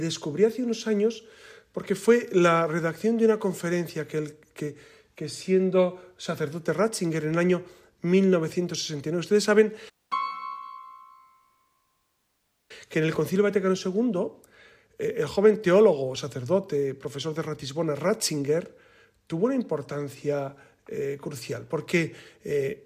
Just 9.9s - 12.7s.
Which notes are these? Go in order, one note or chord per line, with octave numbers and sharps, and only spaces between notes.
C6 C#6 E6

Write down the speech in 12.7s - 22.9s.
que en el Concilio Vaticano II, eh, el joven teólogo, sacerdote, profesor de Ratisbona, Ratzinger, tuvo una importancia eh, crucial, porque eh,